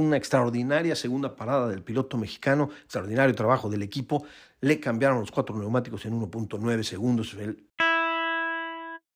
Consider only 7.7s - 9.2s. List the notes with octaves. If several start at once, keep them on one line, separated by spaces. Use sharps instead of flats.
E4